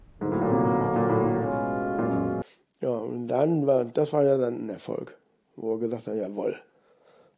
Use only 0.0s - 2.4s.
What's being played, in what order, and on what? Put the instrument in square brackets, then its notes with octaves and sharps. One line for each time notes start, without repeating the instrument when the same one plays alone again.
[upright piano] G#2 [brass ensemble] D3 F#3 A#3
[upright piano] A2
A#2
C3
B2
A#2
A2
A2
[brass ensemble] B2 G#3 C#4 F4
[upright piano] A#2
F#2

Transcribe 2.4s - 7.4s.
Ja, und dann war, das war ja dann ein Erfolg wo wir gesagt haben, jawohl,